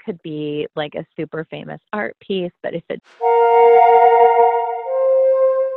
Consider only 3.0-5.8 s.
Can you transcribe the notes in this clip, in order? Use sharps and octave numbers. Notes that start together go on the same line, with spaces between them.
A#4 F5 F#5 A#5
C5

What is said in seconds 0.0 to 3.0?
could be like a super famous art piece, but if it